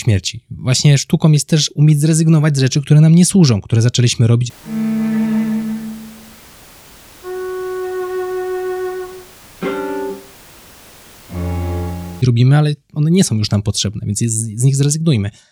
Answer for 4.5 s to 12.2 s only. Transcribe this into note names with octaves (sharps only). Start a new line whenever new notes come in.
D#3 A3
F#4
G3 C#4 D4 C5
F2 C#4